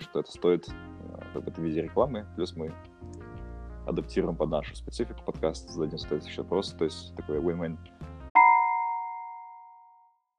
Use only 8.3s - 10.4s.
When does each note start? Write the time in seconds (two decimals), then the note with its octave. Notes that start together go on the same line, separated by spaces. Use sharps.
8.35 F#5 A#5 B5 C7